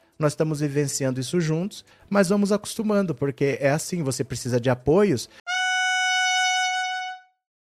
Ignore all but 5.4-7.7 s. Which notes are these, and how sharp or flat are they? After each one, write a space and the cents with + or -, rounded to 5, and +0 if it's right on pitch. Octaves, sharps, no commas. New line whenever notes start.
F#5 +0